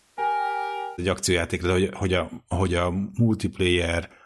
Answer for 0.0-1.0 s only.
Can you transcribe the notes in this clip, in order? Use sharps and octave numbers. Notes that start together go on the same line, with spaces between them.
G4 A#4 G#5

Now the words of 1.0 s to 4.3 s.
egy akciójáték, de hogy, hogy, a, hogy a multiplayer